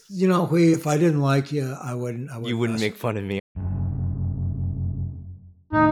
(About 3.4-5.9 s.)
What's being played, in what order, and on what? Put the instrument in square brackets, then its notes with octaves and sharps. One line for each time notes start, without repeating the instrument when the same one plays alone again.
[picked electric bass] F1 F#2
[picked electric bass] A2 D#3 [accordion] D#4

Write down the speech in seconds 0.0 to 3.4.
You know, we if I didn't like you, I wouldn't. I wouldn't You wouldn't mess make fun of me.